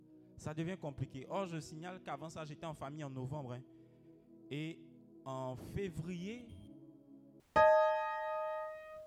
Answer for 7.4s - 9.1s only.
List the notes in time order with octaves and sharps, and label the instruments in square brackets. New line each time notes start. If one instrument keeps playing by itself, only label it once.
[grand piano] D#5 [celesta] A5 D#6 G#6